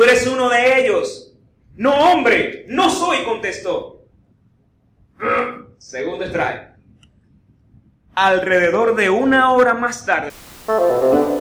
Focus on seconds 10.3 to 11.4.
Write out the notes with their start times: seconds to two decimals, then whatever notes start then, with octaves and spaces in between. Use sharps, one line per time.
10.68 A3
10.79 F3
10.90 B2
11.01 C3
11.12 D3 B3 D4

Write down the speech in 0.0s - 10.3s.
eres uno de ellos. No, hombre, no soy, contestó. Segundo strike. Alrededor de una hora más tarde,